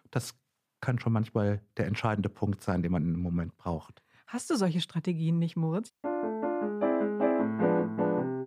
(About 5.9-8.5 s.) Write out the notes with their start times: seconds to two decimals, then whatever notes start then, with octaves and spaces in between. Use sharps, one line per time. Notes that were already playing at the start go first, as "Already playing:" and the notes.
6.04 D4 F4
6.23 A3
6.42 D4 F4
6.61 G#3
6.81 C4 E4 G#4 D5
7.00 G#3
7.20 C4 E4 G#4 D5
7.39 A2
7.59 F3 G#3 B3 D4
7.78 A2
7.97 F3 G#3 B3 D4
8.17 C3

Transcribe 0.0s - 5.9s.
Das kann schon manchmal der entscheidende Punkt sein, den man im Moment braucht. Hast du solche Strategien nicht, Moritz?